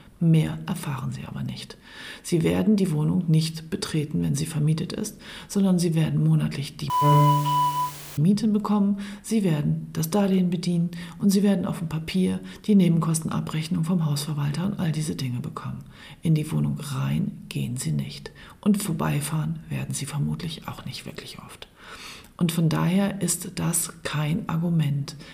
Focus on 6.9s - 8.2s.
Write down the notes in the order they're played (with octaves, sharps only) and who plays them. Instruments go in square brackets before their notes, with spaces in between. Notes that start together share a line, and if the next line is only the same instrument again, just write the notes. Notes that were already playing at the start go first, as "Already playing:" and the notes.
Already playing: [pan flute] B5
[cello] D3
[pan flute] B5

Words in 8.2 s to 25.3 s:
Miete bekommen, Sie werden das Darlehen bedienen und Sie werden auf dem Papier die Nebenkostenabrechnung vom Hausverwalter und all diese Dinge bekommen. In die Wohnung rein gehen Sie nicht und vorbeifahren werden Sie vermutlich auch nicht wirklich oft. Und von daher ist das kein Argument.